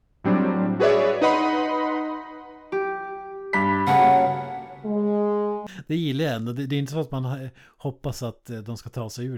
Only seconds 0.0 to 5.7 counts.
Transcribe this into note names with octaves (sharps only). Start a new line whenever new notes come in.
A2 F#3 G3 C4 D4
F#4 G#4 B4 C#5 D5 E5
D#4 B4 D#5 F#5 B5 C6
G4
G2 B5 B6
C#3 A3 C#4 B4 F#5
A#3 F#4
G#3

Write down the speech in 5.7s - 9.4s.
det gillar jag ändå. Det, det är inte så att man hoppas att eh, de ska ta sig ur